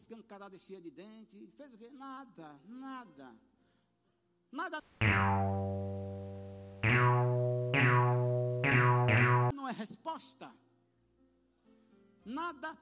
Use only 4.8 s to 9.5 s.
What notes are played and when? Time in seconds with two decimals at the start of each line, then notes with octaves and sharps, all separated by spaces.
5.01 A2
5.07 G2
6.83 A2
6.89 B2
7.74 C#3
7.80 B2
8.64 C#3
8.71 B2
9.08 A2
9.17 B2